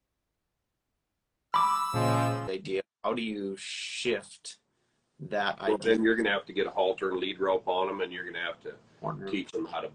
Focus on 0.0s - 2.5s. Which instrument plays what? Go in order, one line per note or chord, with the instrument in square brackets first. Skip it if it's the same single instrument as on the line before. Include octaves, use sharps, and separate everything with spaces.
[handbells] B5 D6 [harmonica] E6
[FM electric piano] A#2 [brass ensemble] C#3 F3 G#3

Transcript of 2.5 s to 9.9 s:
idea. How do you shift that idea? well, idea? then you're going to have to get a halter and lead rope on them, and you're going to have to Corner. teach them how to